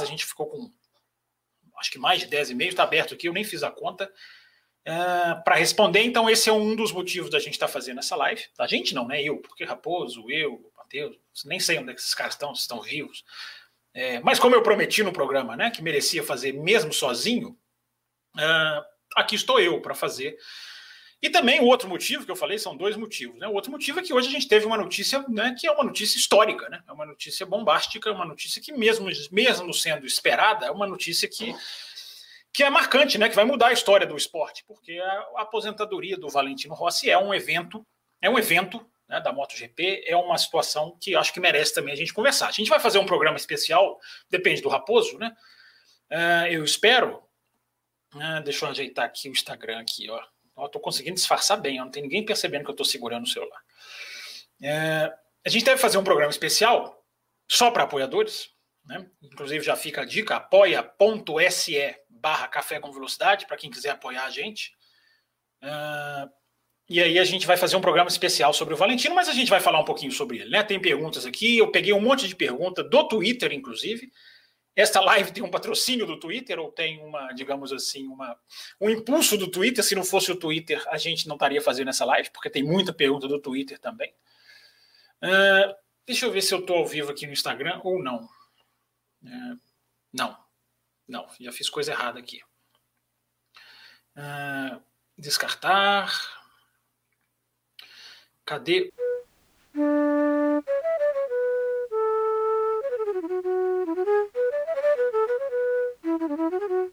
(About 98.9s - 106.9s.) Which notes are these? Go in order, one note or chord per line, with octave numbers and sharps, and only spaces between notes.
B4
D4
C#5
E5
D5
C#5
B4
A4
C#5
B4
A4
G#4
F#4
E4
F#4
F#4
E4
F#4
G#4
B4
D5
E5
C#5
D5
B4
A4
B4
C#5
B4
E4
E4
D4
E4
F#4
G#4
F#4